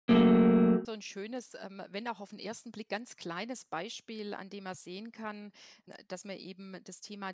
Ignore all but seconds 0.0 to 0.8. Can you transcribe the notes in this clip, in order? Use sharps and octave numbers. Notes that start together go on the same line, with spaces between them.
F#3 A3 A#3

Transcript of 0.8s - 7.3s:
so ein schönes, ähm, wenn auch auf den ersten Blick ganz kleines Beispiel, an dem man sehen kann, dass man eben das Thema